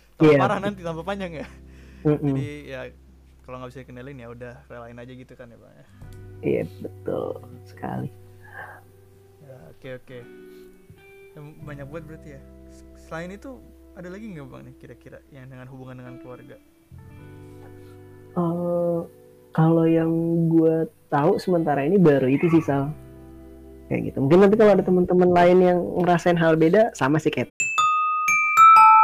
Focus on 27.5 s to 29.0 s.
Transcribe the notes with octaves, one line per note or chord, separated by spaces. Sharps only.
E7
D#6
D7
E6
A5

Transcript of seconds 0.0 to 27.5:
tambah Iya. parah nanti tambah panjang ya. Mm-mm. Jadi ya kalau nggak bisa dikenalin ya udah relain aja gitu kan ya bang. ya. iya betul sekali Ya, oke oke. Ya, banyak buat berarti ya. Selain itu ada lagi nggak bang nih kira-kira yang dengan hubungan dengan keluarga? Eh, kalau yang gue tahu sementara ini baru itu sih Sal kayak gitu mungkin nanti kalau ada teman-teman lain yang ngerasain hal beda sama sih kayak